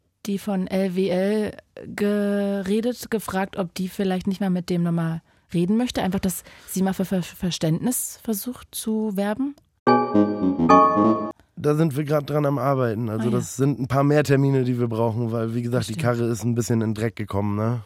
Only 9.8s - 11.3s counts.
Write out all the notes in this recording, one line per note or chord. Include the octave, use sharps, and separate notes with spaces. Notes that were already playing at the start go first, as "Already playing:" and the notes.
B2 G#4 C#5 G#5
G#2
F#2
E2
F#2 A4 D#5 G#5 C#6
G#2
A2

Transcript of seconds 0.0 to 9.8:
die von LWL geredet, gefragt, ob die vielleicht nicht mal mit dem nochmal reden möchte. Einfach, dass sie mal für Verständnis versucht zu werben.